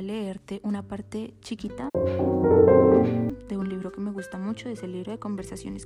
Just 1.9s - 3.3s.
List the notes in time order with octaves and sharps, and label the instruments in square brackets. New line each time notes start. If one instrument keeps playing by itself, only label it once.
[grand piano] F#2 [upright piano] C5
[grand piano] D#3 F#3 C4
[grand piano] F#2 [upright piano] A#4
[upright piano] A4
A#4
[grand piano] D#3 F#3 C4 [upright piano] C5
[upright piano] A4
[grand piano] A#2 [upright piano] G4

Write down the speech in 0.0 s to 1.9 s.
leerte una parte chiquita